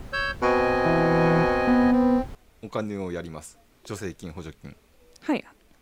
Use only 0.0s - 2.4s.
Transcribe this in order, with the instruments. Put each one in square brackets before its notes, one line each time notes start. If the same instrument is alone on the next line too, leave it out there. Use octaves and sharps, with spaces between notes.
[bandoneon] C#5 E6 G6
[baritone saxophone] B2 [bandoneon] C4 D#5 G#5
[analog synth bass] E3
B3
[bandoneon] C4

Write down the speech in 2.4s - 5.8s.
お金をやります。助成金補助金。はい。